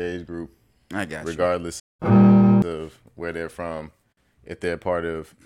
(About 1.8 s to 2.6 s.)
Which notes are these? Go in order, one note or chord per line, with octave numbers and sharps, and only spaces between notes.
A#2 G3